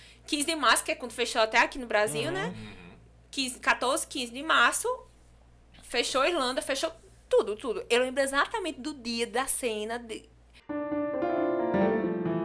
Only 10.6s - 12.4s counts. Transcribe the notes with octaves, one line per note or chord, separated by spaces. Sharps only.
D4
D4
C4
F4
E4
D4
A#3
G3
A3
F3
E3